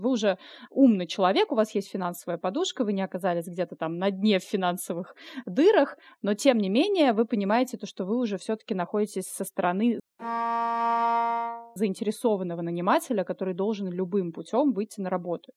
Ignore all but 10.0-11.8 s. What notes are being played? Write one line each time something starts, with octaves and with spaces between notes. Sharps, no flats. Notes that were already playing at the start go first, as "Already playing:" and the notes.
A#3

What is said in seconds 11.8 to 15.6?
заинтересованного нанимателя, который должен любым путем выйти на работу.